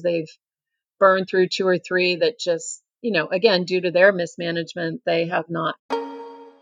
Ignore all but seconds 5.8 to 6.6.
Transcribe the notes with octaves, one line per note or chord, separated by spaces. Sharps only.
C#4 A#4